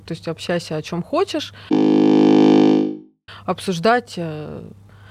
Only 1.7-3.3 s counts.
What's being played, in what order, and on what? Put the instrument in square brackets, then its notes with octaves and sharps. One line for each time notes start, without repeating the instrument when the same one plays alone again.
[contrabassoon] G#1